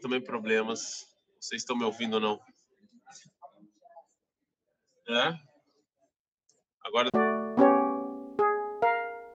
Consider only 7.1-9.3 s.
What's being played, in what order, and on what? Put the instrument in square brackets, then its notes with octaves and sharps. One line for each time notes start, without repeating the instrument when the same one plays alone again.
[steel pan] A3 F#4 D5
B3 C#4 G4 C#5
G#4
A#4 F5